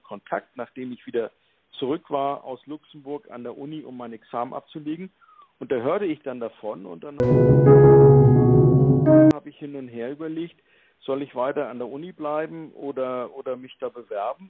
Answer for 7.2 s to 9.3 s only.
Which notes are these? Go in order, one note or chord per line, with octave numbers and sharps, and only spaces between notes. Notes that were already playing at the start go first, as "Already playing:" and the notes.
Already playing: B2 B4
C#2
C#2
C#2 G#4
C#2
B2
B2
C#2 F#4
C#2
C#3
C#3
D#4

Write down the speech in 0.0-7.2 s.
Kontakt, nachdem ich wieder zurück war aus Luxemburg an der Uni, um mein Examen abzulegen. Und da hörte ich dann davon und dann